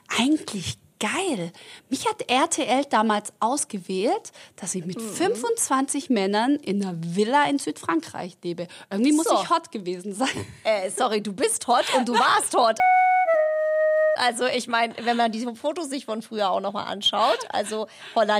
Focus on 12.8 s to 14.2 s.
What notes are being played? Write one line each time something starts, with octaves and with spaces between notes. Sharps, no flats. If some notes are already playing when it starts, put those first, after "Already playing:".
Already playing: F#5
E5
D#5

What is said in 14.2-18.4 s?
Also ich meine, wenn man diese Fotos sich von früher auch nochmal anschaut, also Holla